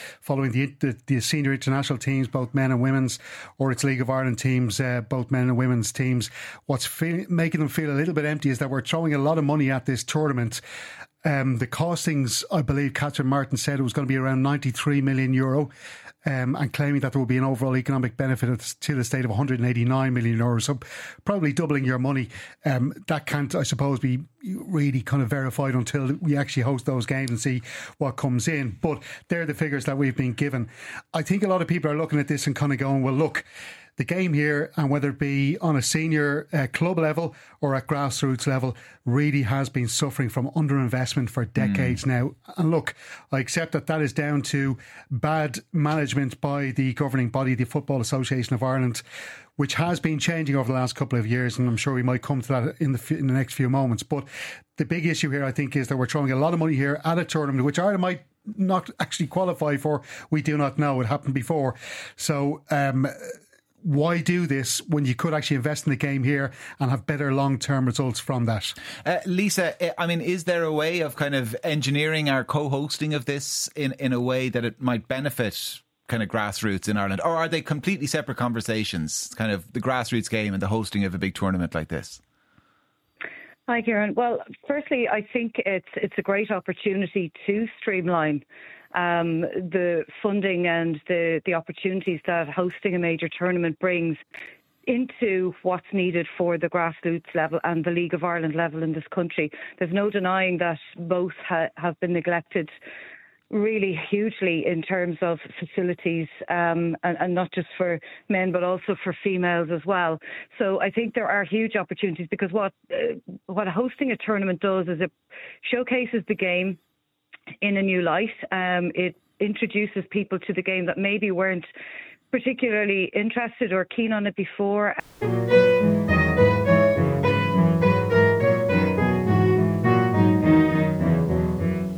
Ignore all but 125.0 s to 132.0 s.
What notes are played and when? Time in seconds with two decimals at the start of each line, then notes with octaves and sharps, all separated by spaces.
125.21 A#2 G#4
125.26 F#3
125.50 A#2 F#3 B4
125.80 G#2 E3
126.08 E2 D#3 F#3 D#5
126.37 G#2 E3 B4
126.66 G#2 E3 C#5
126.95 F#2 C#3 E3
127.24 G#2 E3 B4
127.53 F#2 E3
127.81 G#2 F#3 B4
128.11 G#2 E3 A#4
128.40 A#2 F#3 C#5
128.69 F#2 D#3 F#3 B4
128.97 E2 B2 F#3 G#4
129.26 G#2 E3 F#4
129.55 G#2 E3
129.84 A#2 F#3 F#4
130.13 G#2 F#3 D#4
130.42 E2 D#3 F#3 D#4
130.71 F#2 D#3 F#3
130.99 E2 C#3 E3
131.28 E2 B2 F#3
131.57 F#2 E3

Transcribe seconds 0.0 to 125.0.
following the, the, the senior international teams, both men and women's, or its League of Ireland teams, uh, both men and women's teams. What's feel, making them feel a little bit empty is that we're throwing a lot of money at this tournament um, the costings, I believe Catherine Martin said it was going to be around 93 million euro, um, and claiming that there will be an overall economic benefit to the state of 189 million euros. So probably doubling your money. Um, that can't, I suppose, be really kind of verified until we actually host those games and see what comes in. But they're the figures that we've been given. I think a lot of people are looking at this and kind of going, well, look, the game here, and whether it be on a senior uh, club level or at grassroots level, really has been suffering from underinvestment for decades mm. now. And look, I accept that that is down to bad management by the governing body, the Football Association of Ireland which has been changing over the last couple of years, and I'm sure we might come to that in the in the next few moments. But the big issue here, I think, is that we're throwing a lot of money here at a tournament which Ireland might not actually qualify for. We do not know; it happened before, so. Um, why do this when you could actually invest in the game here and have better long term results from that? Uh, Lisa, eh, I mean, is there a way of kind of engineering our co hosting of this in, in a way that it might benefit kind of grassroots in Ireland? Or are they completely separate conversations, kind of the grassroots game and the hosting of a big tournament like this? Hi, Kieran. Well, firstly, I think it's it's a great opportunity to streamline um, the funding and the, the opportunities that hosting a major tournament brings into what's needed for the grassroots level and the League of Ireland level in this country. There's no denying that both ha- have been neglected really hugely in terms of facilities um, and, and, not just for men but also for females as well. So I think there are huge opportunities because what uh, what hosting a tournament does is it showcases the game in a new light. Um, it introduces people to the game that maybe weren't particularly interested or keen on it before.